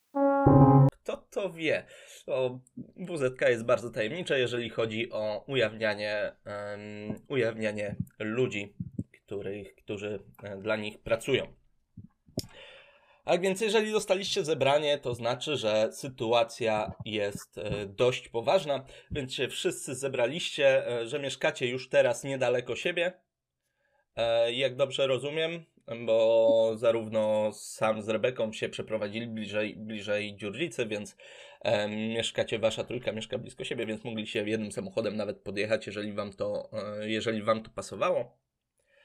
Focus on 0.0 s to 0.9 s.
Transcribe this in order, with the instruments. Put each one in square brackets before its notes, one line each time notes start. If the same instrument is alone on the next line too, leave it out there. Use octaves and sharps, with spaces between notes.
[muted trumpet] C#4
[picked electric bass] C#3 [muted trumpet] C4
[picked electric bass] C#3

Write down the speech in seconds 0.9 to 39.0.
Kto to wie? O, WZK jest bardzo tajemnicze, jeżeli chodzi o ujawnianie, em, ujawnianie ludzi, których, którzy e, dla nich pracują. A więc jeżeli dostaliście zebranie, to znaczy, że sytuacja jest e, dość poważna, więc się wszyscy zebraliście, e, że mieszkacie już teraz niedaleko siebie. E, Jak dobrze rozumiem, bo zarówno sam z Rebeką się przeprowadzili bliżej, bliżej Dziurdzicy, więc mieszkacie, wasza trójka mieszka blisko siebie, więc mogliście jednym samochodem nawet podjechać, jeżeli wam to, jeżeli wam to pasowało.